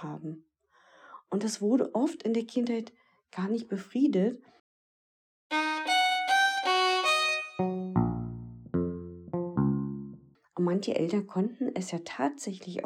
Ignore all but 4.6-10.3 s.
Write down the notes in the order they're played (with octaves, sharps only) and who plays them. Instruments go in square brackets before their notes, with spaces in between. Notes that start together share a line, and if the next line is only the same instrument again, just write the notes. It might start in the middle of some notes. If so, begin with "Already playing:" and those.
[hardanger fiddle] D#4
F#5
G5
F#4
D#5
[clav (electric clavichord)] F#3
A#1
F2
F3
C#2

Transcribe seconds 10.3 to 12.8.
und manche Eltern konnten es ja tatsächlich